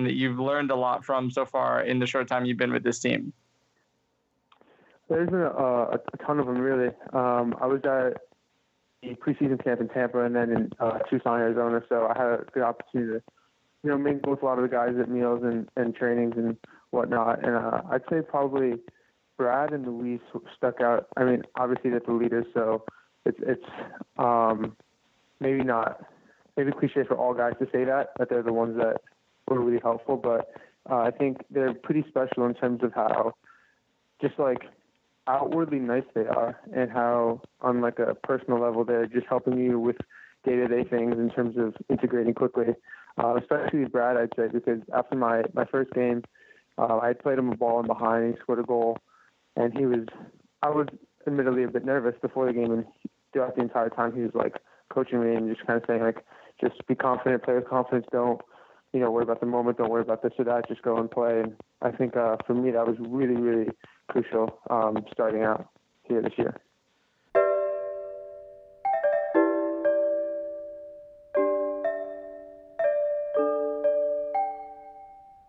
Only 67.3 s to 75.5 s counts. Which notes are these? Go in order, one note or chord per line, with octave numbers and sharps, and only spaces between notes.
G4 B4 D5 E5
G5
E5
D5
E5
E4 G4 B4 D5
D5
D4 G4 D5
E5
E5
D5
D4 A4 D5
D5
G5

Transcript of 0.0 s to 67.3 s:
that you've learned a lot from so far in the short time you've been with this team? There's been a, a ton of them really. Um, I was at the preseason camp in Tampa and then in uh, Tucson, Arizona. So I had a good opportunity to, you know, mingle with a lot of the guys at meals and, and trainings and whatnot. And uh, I'd say probably Brad and Luis stuck out. I mean, obviously they're the leaders, so it's it's um, maybe not maybe cliche for all guys to say that that they're the ones that were really helpful, but uh, I think they're pretty special in terms of how just like outwardly nice they are and how on like a personal level they're just helping you with day-to-day things in terms of integrating quickly. Uh, especially brad i'd say because after my my first game uh, i played him a ball in behind he scored a goal and he was i was admittedly a bit nervous before the game and throughout the entire time he was like coaching me and just kind of saying like just be confident play with confidence don't you know worry about the moment don't worry about this or that just go and play. And i think uh, for me that was really really crucial um, starting out here this year.